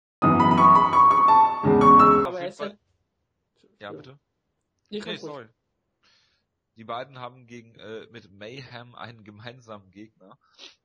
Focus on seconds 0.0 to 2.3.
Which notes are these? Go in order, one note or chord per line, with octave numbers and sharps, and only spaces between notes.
F#2 E3 B3 D#6
B5
B5
C#6
B5
C#6
C#6
A5
E2 C#3 G#3
C#6
E6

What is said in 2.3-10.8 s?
auf Aber er jeden Fall. ja, Ja, bitte. Nee, Nee, sorry. Die beiden haben gegen äh, mit Mayhem einen gemeinsamen Gegner.